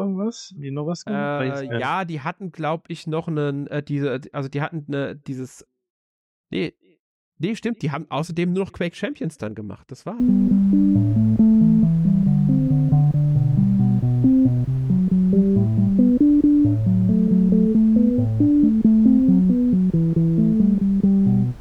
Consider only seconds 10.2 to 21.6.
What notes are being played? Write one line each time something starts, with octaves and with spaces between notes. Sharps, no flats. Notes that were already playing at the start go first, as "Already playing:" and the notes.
Already playing: B3
G3
G3
D4
A2
A3
A3
E3
E3
G3
D3
C4
D3
D3
D3
B2
G3
B2
B2
C4
B2
C3
F#3
F#3
G3
A2
G3
B3
D4
D4
A2
F#3
A3
F#3
A3
A3
B3
A2
D4
A3
A3
C4
F#3
B3
F#3
E3
E3
A3
G3
G3
G3
B2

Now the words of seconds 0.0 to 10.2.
irgendwas? Die noch was? Äh, ja, die hatten, glaube ich, noch einen, äh, diese, also die hatten ne, dieses, nee, nee, stimmt, die haben außerdem nur noch Quake Champions dann gemacht, das war's.